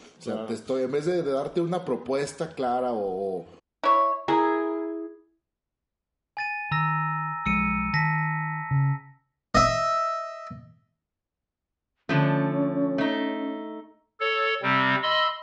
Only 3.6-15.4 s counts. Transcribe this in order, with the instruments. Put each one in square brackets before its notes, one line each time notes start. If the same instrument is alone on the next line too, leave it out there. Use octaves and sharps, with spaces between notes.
[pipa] E4 C#5
[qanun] E4 G#4 [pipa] A#4
[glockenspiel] G#5 A6 D#7
[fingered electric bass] D#3 [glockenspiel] A#5 E6 A#6
[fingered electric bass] B1 F3 G#3 [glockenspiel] E6 C#7 D#7
[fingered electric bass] D#3 [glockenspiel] A5 A#6 B6
[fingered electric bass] C#3
[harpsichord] D#5 E5
[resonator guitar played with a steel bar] D3 F3 A3 [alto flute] C#4
[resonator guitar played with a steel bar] A3 D#4
[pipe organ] A4 C#5
C3 G3 C4
D#5 B5 C6 E6